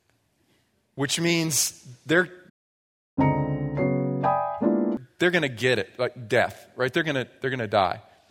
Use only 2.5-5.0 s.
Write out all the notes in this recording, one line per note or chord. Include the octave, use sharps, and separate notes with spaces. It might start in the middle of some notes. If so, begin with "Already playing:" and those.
C#2 D3 C4 D#5 A#5 C#7
C#3 F#3 B3 C#5 C7
D5 E5 G5 G#5 B5 D#6
G#3 A#3 B3 D4 E4 F4